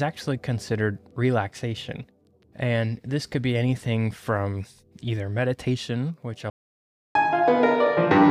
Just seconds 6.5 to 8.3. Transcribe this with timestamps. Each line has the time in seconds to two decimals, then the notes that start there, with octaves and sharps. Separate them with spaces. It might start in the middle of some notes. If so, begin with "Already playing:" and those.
7.15 G#5
7.33 F4
7.48 B3
7.63 A#4
7.80 D5
7.97 F3
8.11 G2